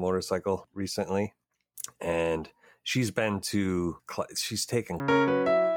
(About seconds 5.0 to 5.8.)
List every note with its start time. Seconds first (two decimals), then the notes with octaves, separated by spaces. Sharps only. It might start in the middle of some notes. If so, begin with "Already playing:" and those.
Already playing: C#3
5.08 C#4 A#4
5.27 F#3 B4
5.46 E4 E5